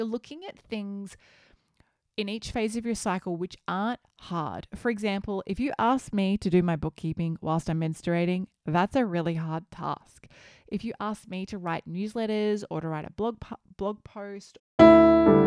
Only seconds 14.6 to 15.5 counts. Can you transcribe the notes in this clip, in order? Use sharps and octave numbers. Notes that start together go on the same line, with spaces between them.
D2 E4
D3 G3 D4 A4